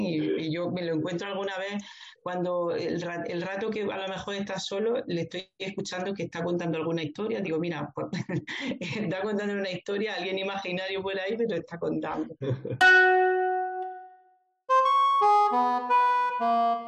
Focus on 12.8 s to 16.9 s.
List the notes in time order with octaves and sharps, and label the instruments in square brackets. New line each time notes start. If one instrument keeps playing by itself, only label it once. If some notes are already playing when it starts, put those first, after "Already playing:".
[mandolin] F#4
[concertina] C5
C#6
G#4
B3
B4
A#3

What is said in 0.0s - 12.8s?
Y, y, yo me lo encuentro alguna vez cuando el, rato que a lo mejor está solo, le estoy escuchando que está contando alguna historia, digo, mira, pues, está contando una historia, alguien imaginario por ahí, pero está contando.